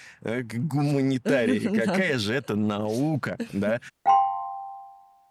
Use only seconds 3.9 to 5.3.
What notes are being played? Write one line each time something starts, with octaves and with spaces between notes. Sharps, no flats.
F5 G5 A5 C6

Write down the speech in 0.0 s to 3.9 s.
э, гуманитарий, какая же это наука, да?